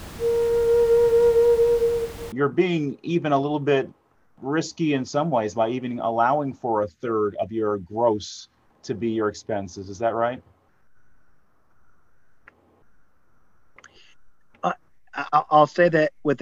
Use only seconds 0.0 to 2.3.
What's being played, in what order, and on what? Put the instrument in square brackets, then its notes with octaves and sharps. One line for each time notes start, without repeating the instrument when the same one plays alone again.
[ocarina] A#4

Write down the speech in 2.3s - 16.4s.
you're being even a little bit risky in some ways by even allowing for a third of your gross to be your expenses. Is that right? Uh, I'll say that with